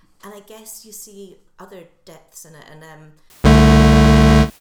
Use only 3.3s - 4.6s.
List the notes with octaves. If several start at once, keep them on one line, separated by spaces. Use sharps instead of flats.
C2 D3 A3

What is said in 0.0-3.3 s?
and I guess you see other depths in it. And um,